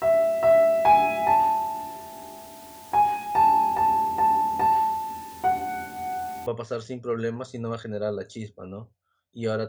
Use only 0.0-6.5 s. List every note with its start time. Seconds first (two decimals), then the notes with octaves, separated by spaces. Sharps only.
0.02 E5
0.43 E5
0.85 G#5
1.27 A5
2.93 G#5
3.35 A5
3.76 A5
4.18 A5
4.59 A5
5.44 F#5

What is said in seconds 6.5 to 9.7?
va a pasar sin problemas y no va a generar la chispa, ¿no? Y ahora